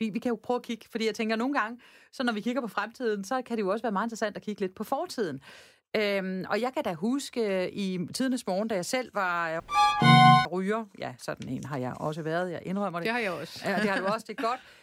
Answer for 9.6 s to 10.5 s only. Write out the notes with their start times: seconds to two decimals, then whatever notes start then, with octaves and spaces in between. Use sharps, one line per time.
9.72 G#5 D6
10.02 C#3 E3 A#3 F#5 C6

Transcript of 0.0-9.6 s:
Vi, vi kan jo prøve at kigge, fordi jeg tænker nogle gange, så når vi kigger på fremtiden, så kan det jo også være meget interessant at kigge lidt på fortiden. Øhm, og jeg kan da huske øh, i tidernes morgen, da jeg selv var øh,